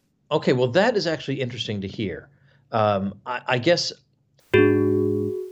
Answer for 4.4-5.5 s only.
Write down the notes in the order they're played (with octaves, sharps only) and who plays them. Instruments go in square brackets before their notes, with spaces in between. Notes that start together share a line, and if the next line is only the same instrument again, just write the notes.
[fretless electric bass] G#2 D4 [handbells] F#4 G#4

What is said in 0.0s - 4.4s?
Okay, well, that is actually interesting to hear. Um, I, I guess